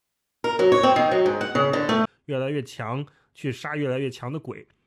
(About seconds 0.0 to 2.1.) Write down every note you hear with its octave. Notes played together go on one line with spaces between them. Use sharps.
A#4
F#3
C#5
C4
D#3
F#3
G#2
F#5
C#3
D3
A3